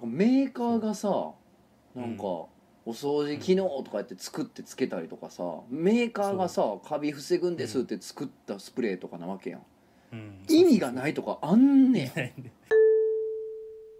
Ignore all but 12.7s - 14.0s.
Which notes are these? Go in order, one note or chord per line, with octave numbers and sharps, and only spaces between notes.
A4